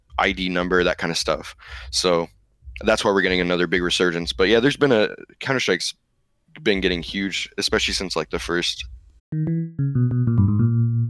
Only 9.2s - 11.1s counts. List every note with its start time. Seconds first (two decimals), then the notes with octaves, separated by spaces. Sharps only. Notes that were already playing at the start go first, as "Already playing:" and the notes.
9.32 D#3
9.47 E3
9.79 C#3
9.95 B2
10.11 B2
10.27 A#2
10.38 G2
10.48 G#2
10.59 A#2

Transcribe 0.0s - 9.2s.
ID number, that kind of stuff. So that's why we're getting another big resurgence. But yeah, there's been a Counter Strike's been getting huge, especially since like the first